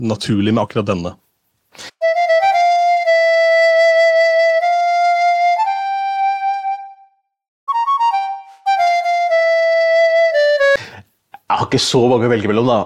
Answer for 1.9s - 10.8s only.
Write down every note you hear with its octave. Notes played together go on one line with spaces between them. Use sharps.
E5
F5
E5
G5
F5
E5
F5
A5
G5
C#6
A#5
C#6
A#5
G5
G5
F5
F5
E5
D5
C#5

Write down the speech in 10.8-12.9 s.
Jeg har ikke så mange å velge mellom, da.